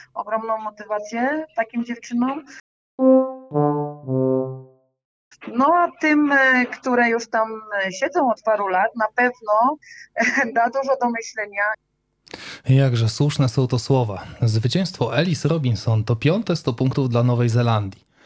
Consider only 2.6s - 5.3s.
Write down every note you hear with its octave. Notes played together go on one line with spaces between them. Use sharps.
C4
D3
C3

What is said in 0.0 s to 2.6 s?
ogromną motywację takim dziewczynom.